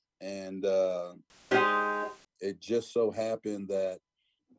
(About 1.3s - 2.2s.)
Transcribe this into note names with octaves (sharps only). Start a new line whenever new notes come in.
G#3 D#4 G4 C5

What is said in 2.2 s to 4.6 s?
it just so happened that